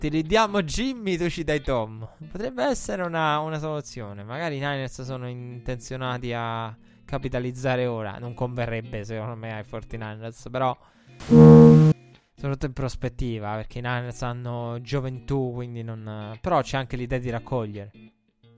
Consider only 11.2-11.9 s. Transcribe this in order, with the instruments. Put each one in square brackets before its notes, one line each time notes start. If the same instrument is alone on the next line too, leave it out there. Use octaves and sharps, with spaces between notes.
[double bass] D#3 [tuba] A#3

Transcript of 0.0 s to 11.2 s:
Ti ridiamo Jimmy, tu ci dai Tom. Potrebbe essere una, una soluzione. Magari i Niners sono intenzionati a capitalizzare ora. Non converrebbe secondo me ai 49ers, però